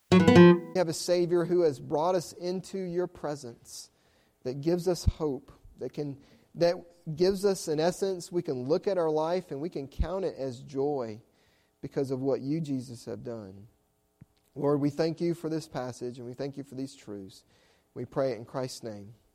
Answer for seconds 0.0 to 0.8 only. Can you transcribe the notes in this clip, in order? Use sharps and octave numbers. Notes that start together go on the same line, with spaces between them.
F#3
E3
B3
F3